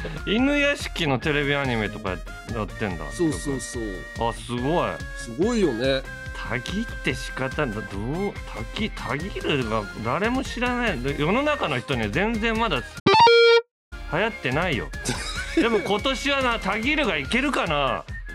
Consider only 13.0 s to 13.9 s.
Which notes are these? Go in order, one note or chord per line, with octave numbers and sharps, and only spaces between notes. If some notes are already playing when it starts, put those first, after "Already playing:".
G4
A5
A#5
A#4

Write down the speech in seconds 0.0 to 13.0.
犬屋敷のテレビアニメとかやってんだ。そうそうそう。あすごい。すごいよね。たぎって仕方だどう？たぎたぎるが誰も知らない。で世の中の人には全然まだ